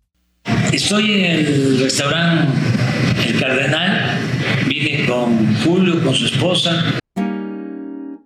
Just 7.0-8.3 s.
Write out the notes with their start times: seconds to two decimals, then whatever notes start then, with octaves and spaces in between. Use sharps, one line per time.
7.16 G3 A#3 C#4 D#4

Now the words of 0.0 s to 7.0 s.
Estoy en el restaurante El Cardenal, vine con Julio, con su esposa,